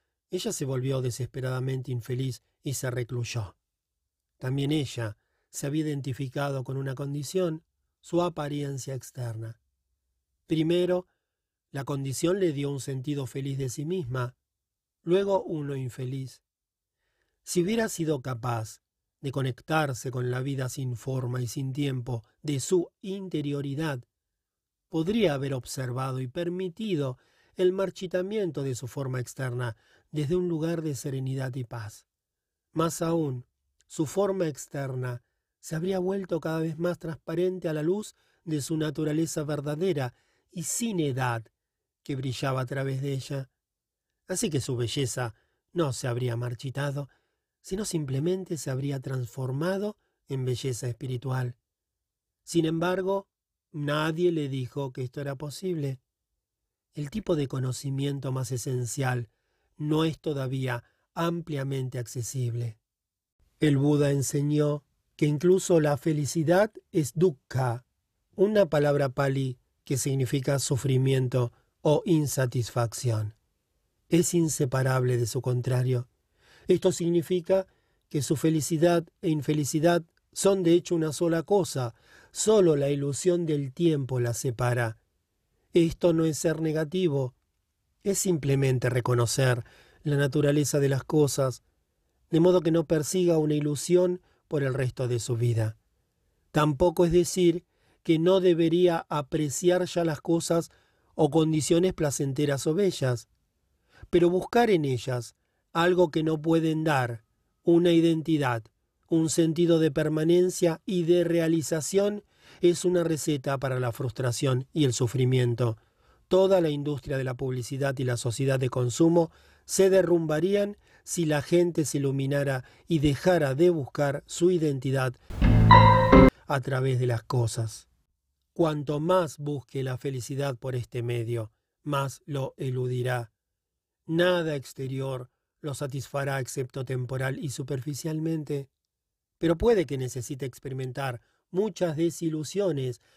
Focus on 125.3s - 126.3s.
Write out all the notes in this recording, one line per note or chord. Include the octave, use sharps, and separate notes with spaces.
A1 B3
C5 A#5 B5
C#3 F#3 C4 G4 C5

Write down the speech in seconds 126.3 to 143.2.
a través de las cosas. Cuanto más busque la felicidad por este medio, más lo eludirá. Nada exterior lo satisfará excepto temporal y superficialmente, pero puede que necesite experimentar muchas desilusiones